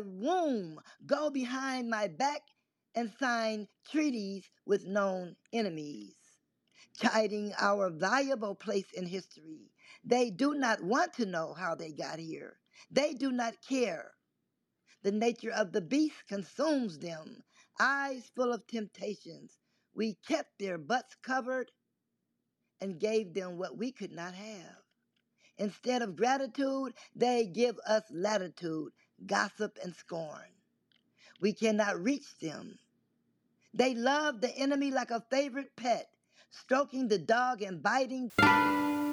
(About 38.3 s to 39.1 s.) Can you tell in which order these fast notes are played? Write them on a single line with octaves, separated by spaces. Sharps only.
F5 D4 B4